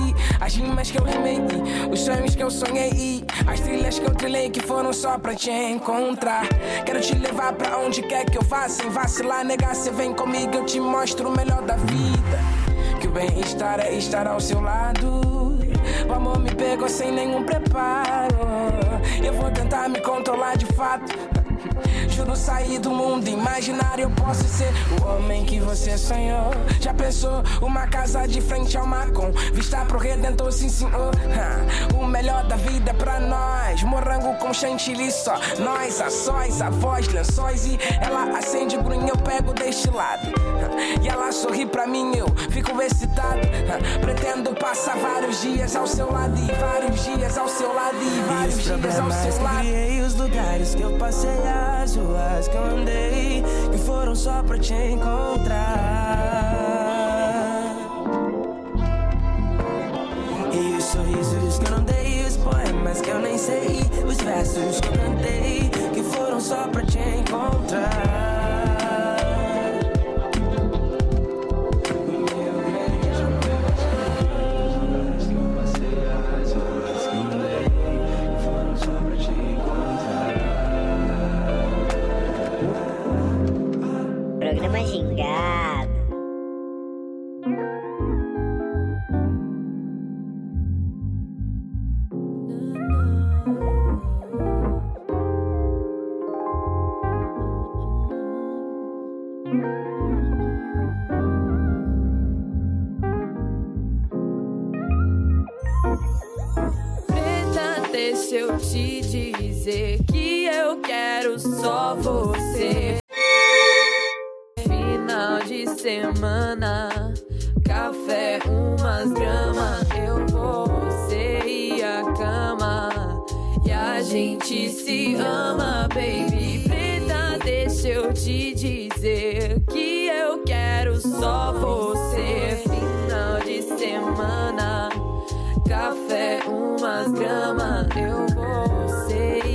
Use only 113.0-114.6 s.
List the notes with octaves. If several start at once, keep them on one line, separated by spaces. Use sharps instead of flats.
A4 C5 D6 A#6 C#7